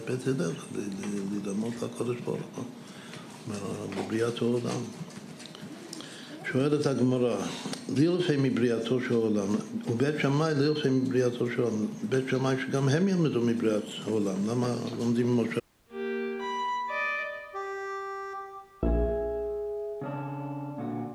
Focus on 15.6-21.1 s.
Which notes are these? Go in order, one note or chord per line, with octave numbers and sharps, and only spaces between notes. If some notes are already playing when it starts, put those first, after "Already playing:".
A#3 G4
B5
D5 D#5
G4
A#1 G#4 E5
C#3 C#4 D4
A#2 D3 F#4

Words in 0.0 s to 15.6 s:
בית הלל זה להידמות לקודש ברוך הוא, בבריאת העולם. שואלת הגמרא, לילפי מבריאתו של העולם, ובית שמאי לילפי מבריאתו של העולם, בית שמאי שגם הם ילמדו מבריאת העולם, למה לומדים ממשה